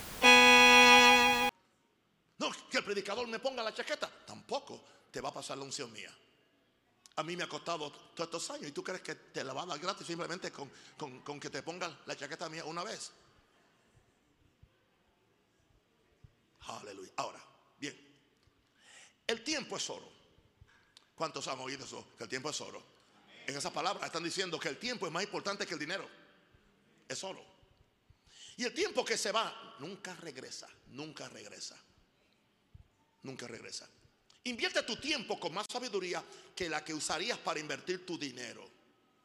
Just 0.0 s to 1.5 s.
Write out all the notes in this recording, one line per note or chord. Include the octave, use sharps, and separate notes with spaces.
B3 G#5